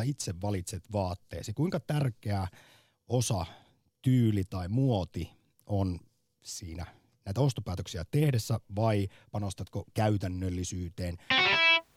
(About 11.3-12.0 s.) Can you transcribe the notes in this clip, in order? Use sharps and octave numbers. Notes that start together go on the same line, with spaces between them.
C4
F#4
G3
E4